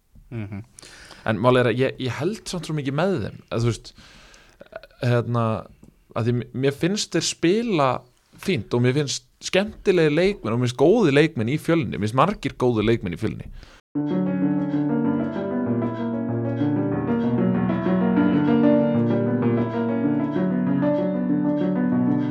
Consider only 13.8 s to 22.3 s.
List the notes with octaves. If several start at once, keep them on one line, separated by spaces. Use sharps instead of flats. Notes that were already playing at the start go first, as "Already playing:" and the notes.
D3
F#3
C#4
D3
C#4
D3
A#3
G2
E4
G3
B3
A#2
E4
A#3
C#4
A#2
C#4
D3
G3
E2
A#3
B2
F#3
E2
E4
F#3
A#3
G2
D3
A#3
D4
D3
A#2
G3
B3
A#2
E4
A#3
C#4
D3
E4
F#3
B3
C#3
D4
F#3
B3
D3
D4
F#3
B3
B2
D3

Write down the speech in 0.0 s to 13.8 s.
Mhm. en máli er að ég, ég held samt svo mikið með þeim. Að þú veist hérna, að því mér finnst þeir spila fínt og mér finnst skemmtilegi leikmenn og mér finnst góði leikmenn í fjölni. Mér finnst margir góði leikmenn í fjölni.